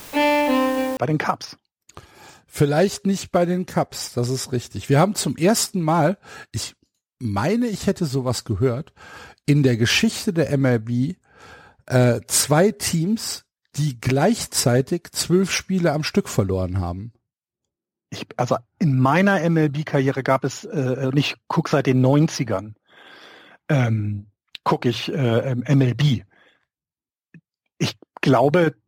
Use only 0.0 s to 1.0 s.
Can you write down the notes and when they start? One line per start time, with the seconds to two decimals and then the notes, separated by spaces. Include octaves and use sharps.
0.14 D4
0.49 C4